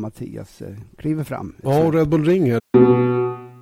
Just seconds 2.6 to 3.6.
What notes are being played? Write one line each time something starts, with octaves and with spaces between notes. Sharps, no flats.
B2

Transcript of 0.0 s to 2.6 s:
Mattias eh, kliver fram. Ja, och Red Bull ringer.